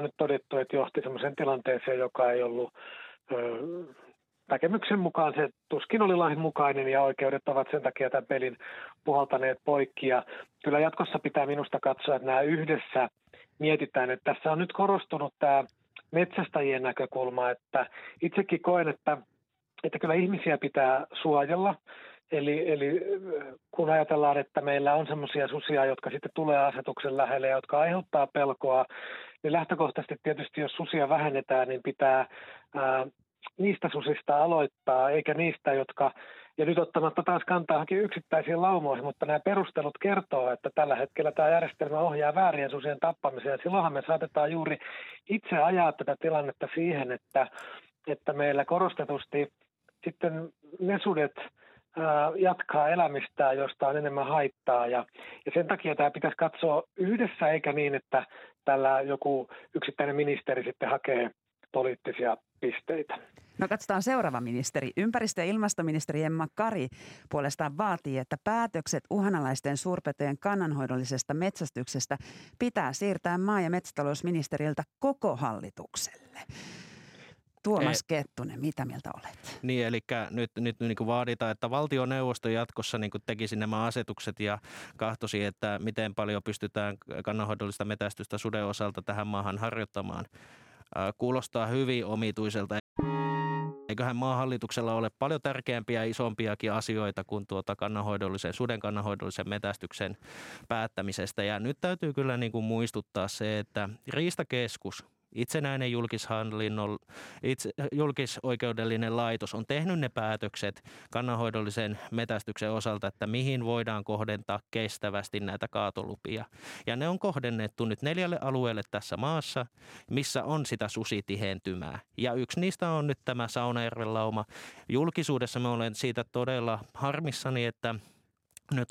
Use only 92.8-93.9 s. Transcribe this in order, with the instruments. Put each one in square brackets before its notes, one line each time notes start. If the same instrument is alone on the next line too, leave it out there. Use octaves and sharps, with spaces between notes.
[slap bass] D#3 D4 [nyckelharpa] C#4 G#4 [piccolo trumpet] A#5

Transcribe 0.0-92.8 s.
nyt todettu, että johti sellaiseen tilanteeseen, joka ei ollut näkemyksen mukaan se tuskin oli lain mukainen ja oikeudet ovat sen takia tämän pelin puhaltaneet poikki. Ja kyllä jatkossa pitää minusta katsoa, että nämä yhdessä mietitään, että tässä on nyt korostunut tämä metsästäjien näkökulma, että itsekin koen, että, että kyllä ihmisiä pitää suojella. Eli, eli kun ajatellaan, että meillä on sellaisia susia, jotka sitten tulee asetuksen lähelle ja jotka aiheuttaa pelkoa, niin lähtökohtaisesti tietysti jos susia vähennetään, niin pitää ää, niistä susista aloittaa, eikä niistä, jotka, ja nyt ottamatta taas kantaa yksittäisiin laumoihin, mutta nämä perustelut kertoo, että tällä hetkellä tämä järjestelmä ohjaa väärien susien tappamiseen. Silloinhan me saatetaan juuri itse ajaa tätä tilannetta siihen, että, että meillä korostetusti sitten ne sudet jatkaa elämistään, josta on enemmän haittaa. Ja, ja sen takia tämä pitäisi katsoa yhdessä, eikä niin, että tällä joku yksittäinen ministeri sitten hakee poliittisia pisteitä. No katsotaan seuraava ministeri. Ympäristö- ja ilmastoministeri Emma Kari puolestaan vaatii, että päätökset uhanalaisten suurpetojen kannanhoidollisesta metsästyksestä pitää siirtää maa- ja metsätalousministeriltä koko hallitukselle. Tuomas e- Kettunen, mitä mieltä olet? Niin, eli nyt, nyt niin kuin vaaditaan, että valtioneuvosto jatkossa niin kuin tekisi nämä asetukset ja kahtosi, että miten paljon pystytään kannanhoidollista metästystä suden osalta tähän maahan harjoittamaan kuulostaa hyvin omituiselta.